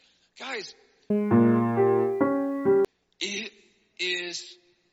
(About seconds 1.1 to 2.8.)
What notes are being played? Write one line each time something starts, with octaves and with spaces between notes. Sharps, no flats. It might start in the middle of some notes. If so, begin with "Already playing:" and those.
Already playing: G#3
A#2
G4
C#4
G3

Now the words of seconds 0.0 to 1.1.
guys,